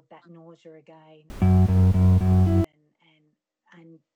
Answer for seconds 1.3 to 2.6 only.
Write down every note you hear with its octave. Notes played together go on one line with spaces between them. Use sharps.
F#2
F#2
F#2
F#2
E4